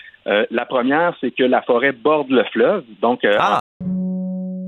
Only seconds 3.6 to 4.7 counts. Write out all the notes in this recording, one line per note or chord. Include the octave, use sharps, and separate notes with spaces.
F#3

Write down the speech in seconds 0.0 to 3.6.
Euh, la première, c'est que la forêt borde le fleuve, donc euh, Ah.